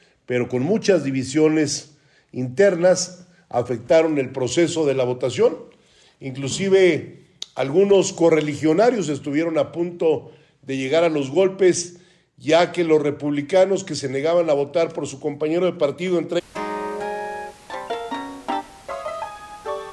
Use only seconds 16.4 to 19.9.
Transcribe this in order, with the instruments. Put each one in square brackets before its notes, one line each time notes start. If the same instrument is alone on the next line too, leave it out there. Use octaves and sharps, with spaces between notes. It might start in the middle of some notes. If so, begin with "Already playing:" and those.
[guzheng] F#3 G#3 D5 [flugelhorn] D#4
[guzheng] A#4 [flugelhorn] G#5
[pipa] G3 C4 A5
[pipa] A4 F5 [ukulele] A#4
[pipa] B2 A#5 [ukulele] C#4
[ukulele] D4 G4 A#5 [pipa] E4 A4
[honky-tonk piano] C#5 E5 F5 C6 D#6
D#5 E5
G#5
G4 A4 D5 C#6